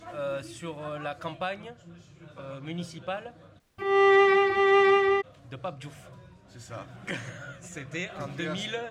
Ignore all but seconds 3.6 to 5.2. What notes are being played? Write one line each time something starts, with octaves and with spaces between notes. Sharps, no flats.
G4
G4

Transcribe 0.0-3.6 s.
euh, sur la campagne euh, municipale